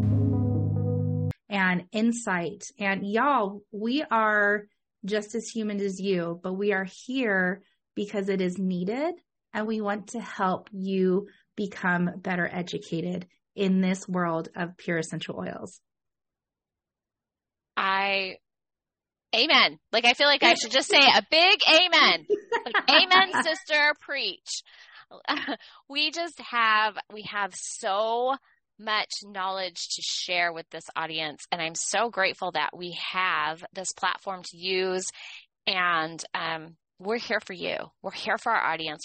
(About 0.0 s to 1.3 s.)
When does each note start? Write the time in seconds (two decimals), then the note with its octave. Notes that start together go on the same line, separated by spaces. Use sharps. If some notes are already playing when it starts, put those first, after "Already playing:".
Already playing: D#2 G#2 C#3 G#3 B3
0.12 C#3
0.33 B3
0.54 D#3
0.76 B3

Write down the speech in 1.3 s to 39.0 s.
and insight. And y'all, we are just as human as you, but we are here because it is needed and we want to help you become better educated in this world of pure essential oils. I Amen. Like I feel like I should just say a big amen. Like, amen, sister, preach. we just have we have so much knowledge to share with this audience and I'm so grateful that we have this platform to use and um, we're here for you. We're here for our audience.